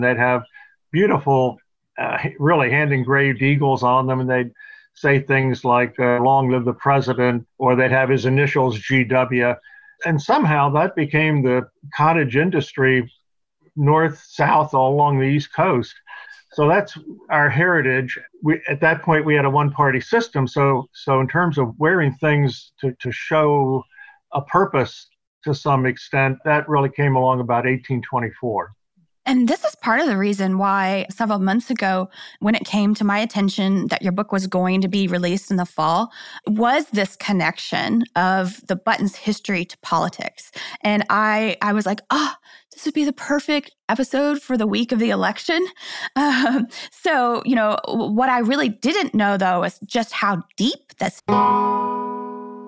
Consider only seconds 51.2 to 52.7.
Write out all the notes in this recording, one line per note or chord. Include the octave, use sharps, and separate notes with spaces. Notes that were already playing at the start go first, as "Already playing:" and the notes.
G#3 B3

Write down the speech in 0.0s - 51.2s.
they'd have beautiful, uh, really hand engraved eagles on them. And they'd say things like, uh, Long live the president, or they'd have his initials GW and somehow that became the cottage industry north, south, all along the East Coast. So that's our heritage. We, at that point, we had a one-party system. So, so in terms of wearing things to, to show a purpose to some extent, that really came along about 1824. And this is part of the reason why several months ago, when it came to my attention that your book was going to be released in the fall, was this connection of the button's history to politics. And I, I was like, oh, this would be the perfect episode for the week of the election. Um, so, you know, what I really didn't know though is just how deep this